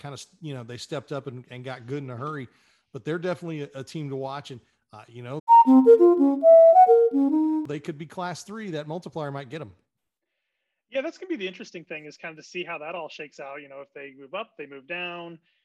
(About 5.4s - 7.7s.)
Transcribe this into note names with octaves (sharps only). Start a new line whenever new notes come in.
A#5
C4
A#4
F4
C#4
E5
F#5
A#4
C#4
D#4